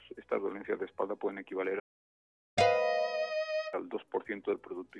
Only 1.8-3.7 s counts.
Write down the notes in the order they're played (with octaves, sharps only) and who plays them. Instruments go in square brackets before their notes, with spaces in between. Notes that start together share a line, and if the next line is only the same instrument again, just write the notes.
[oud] B4 F5 [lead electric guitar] D#5